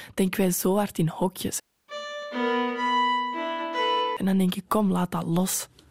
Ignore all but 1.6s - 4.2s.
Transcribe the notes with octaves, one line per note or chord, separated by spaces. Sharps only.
D5
B3 A#4
B5
D4 E4
A4 B4